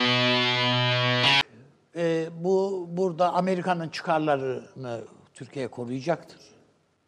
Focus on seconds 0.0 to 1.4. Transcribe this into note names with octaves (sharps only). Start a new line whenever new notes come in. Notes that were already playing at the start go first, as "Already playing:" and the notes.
Already playing: B2
C#3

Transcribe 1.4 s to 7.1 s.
Ee, bu burada Amerika'nın çıkarlarını Türkiye koruyacaktır.